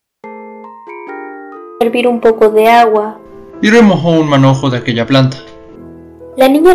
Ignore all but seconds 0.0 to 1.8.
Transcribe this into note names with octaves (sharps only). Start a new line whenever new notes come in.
A3 G#4 A#4 C5 A5 C7
A#5 C6
F4 G#4 A#5 B5 C#7 D7
D4 G4 A#4 G5 F6 A#6
F4 A4 D#6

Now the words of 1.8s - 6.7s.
hervir un poco de agua, y remojó un manojo de aquella planta. La niña